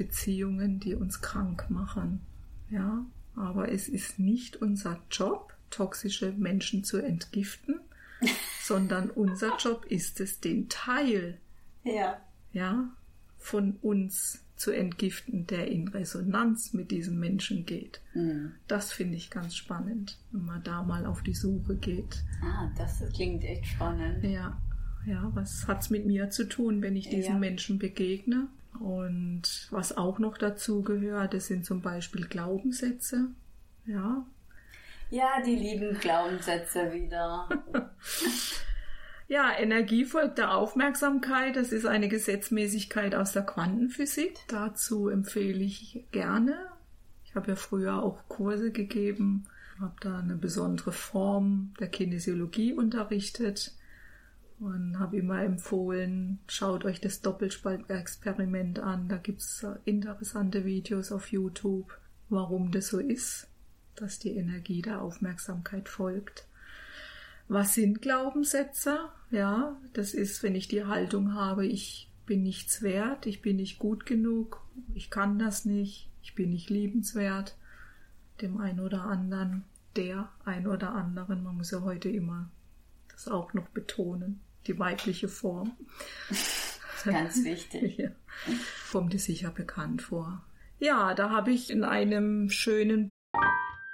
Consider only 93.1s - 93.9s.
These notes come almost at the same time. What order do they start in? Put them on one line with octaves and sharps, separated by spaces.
A#5 D6 G6 B5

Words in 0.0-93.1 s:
Beziehungen, die uns krank machen. Ja, aber es ist nicht unser Job, toxische Menschen zu entgiften, sondern unser Job ist es, den Teil Ja. ja, von uns zu entgiften, der in Resonanz mit diesem Menschen geht. Das finde ich ganz spannend, wenn man da mal auf die Suche geht. Ah, das klingt echt spannend. Ja, ja, was hat's mit mir zu tun, wenn ich diesen Ja. Menschen begegne? Und was auch noch dazu gehört, das sind zum Beispiel Glaubenssätze. Ja, Ja, die lieben Glaubenssätze wieder. Ja, Energie folgt der Aufmerksamkeit. Das ist eine Gesetzmäßigkeit aus der Quantenphysik. Dazu empfehle ich gerne. Ich habe ja früher auch Kurse gegeben, habe da eine besondere Form der Kinesiologie unterrichtet und habe immer empfohlen, schaut euch das Doppelspaltexperiment an. Da gibt's interessante Videos auf YouTube, warum das so ist, dass die Energie der Aufmerksamkeit folgt. Was sind Glaubenssätze? Ja, das ist, wenn ich die Haltung habe, ich bin nichts wert, ich bin nicht gut genug, ich kann das nicht, ich bin nicht liebenswert, dem einen oder anderen, der ein oder anderen, man muss ja heute immer das auch noch betonen, die weibliche Form. Ganz wichtig. ja. Kommt dir sicher bekannt vor. Ja, da habe ich in einem schönen